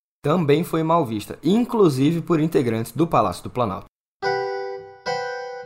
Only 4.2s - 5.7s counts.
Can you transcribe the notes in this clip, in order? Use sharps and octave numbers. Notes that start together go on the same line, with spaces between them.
G4 B4 F#5
B4 C5 F#5 G5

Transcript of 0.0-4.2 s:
também foi mal vista, inclusive por integrantes do Palácio do Planalto.